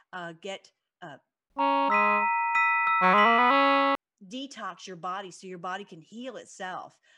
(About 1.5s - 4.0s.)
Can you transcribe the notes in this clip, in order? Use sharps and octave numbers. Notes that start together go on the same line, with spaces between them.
C#4 A#5
G#3 E6 B6 D#7
A#5
E6 B6 D#7
E6
F#3
G#3 B6 F#7
A#3
B3
C#4 E6